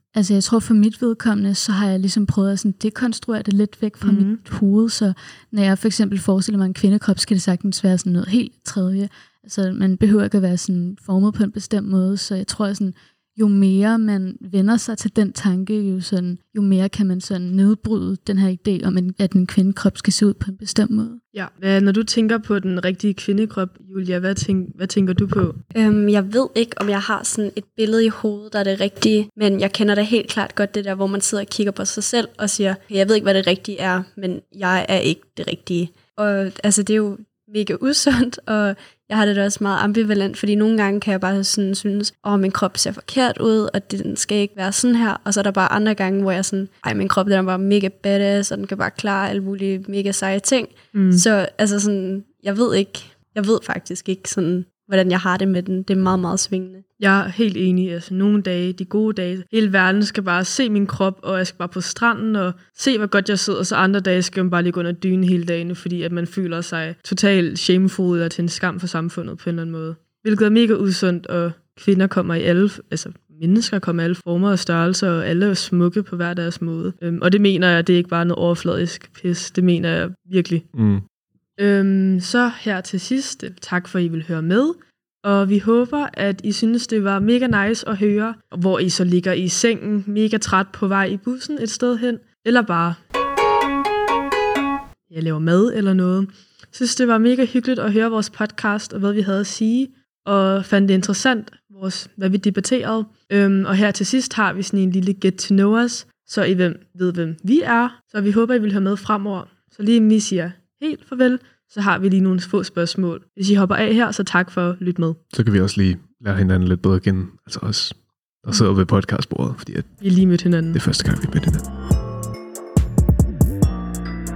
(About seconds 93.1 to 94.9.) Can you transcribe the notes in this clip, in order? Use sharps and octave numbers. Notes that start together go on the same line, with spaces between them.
C#4 B4
G#4 A#4 C#5
C#4
G#4
C#4 A#4
G#4 B4
C#4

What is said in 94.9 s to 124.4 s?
jeg laver mad eller noget. Jeg synes, det var mega hyggeligt at høre vores podcast og hvad vi havde at sige, og fandt det interessant, vores, hvad vi debatterede. Øhm, og her til sidst har vi sådan en lille get to know us, så I ved, hvem vi er. Så vi håber, I vil høre med fremover. Så lige inden vi siger helt farvel, så har vi lige nogle få spørgsmål. Hvis I hopper af her, så tak for at lytte med. Så kan vi også lige lære hinanden lidt bedre at kende. Altså os, der sidder ved podcastbordet, fordi at Vi lige mødt hinanden. det er første gang, vi mødte hinanden.